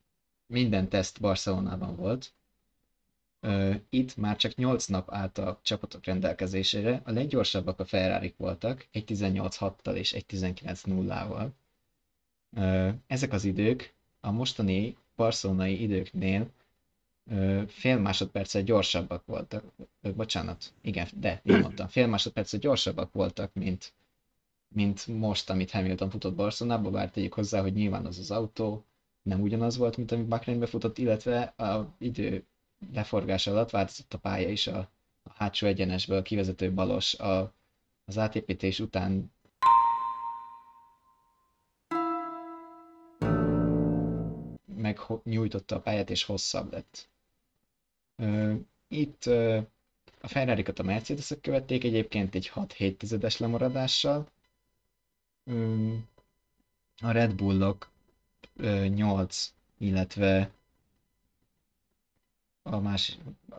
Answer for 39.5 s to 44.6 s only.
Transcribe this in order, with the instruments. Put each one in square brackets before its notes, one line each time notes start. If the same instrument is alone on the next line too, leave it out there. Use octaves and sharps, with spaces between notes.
[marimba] A#5 C6
[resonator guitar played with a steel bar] E4 F5
[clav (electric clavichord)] A1 [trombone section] D2 D3 A#3 [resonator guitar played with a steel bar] D#3 A3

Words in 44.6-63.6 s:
megnyújtotta a pályát és hosszabb lett. Itt a ferrari a mercedes követték egyébként egy 6-7 tizedes lemaradással. A Red Bullok 8, illetve a más,